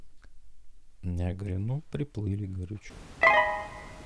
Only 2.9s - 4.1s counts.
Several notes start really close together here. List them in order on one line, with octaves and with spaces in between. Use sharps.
E5 C6 G#5 D#5 B5